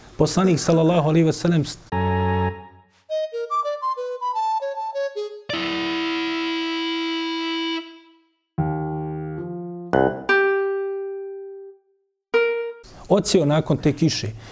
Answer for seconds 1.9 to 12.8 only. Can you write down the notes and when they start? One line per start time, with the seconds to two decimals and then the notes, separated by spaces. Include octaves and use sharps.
1.92 F#2 A4 G#5 A#5
3.10 D#5
3.33 A#4
3.50 D6
3.64 D5
3.82 C6
3.97 B4
4.21 B5
4.35 A5
4.61 C#5
4.76 A5
4.94 C#5
5.16 G#4
5.50 E4 D5
8.58 D#2
9.38 F3
9.93 C2 F#6
10.29 G4
12.34 A#4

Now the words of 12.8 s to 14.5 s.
ocio nakon te kiše.